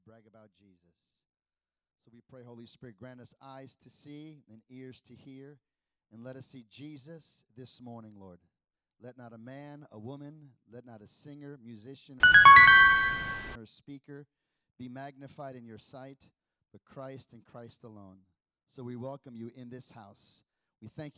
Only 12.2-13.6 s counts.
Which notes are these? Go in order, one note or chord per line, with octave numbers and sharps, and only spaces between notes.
F#6
G#6
C#6
B6
G6